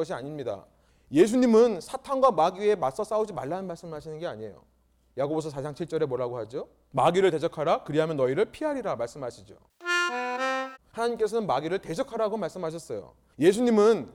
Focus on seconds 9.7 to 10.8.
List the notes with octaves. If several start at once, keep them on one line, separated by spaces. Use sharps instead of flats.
F4
B3
C4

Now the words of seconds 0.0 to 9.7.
것이 아닙니다. 예수님은 사탄과 마귀에 맞서 싸우지 말라는 말씀을 하시는 게 아니에요. 야고보서 4장 7절에 뭐라고 하죠? 마귀를 대적하라 그리하면 너희를 피하리라 말씀하시죠.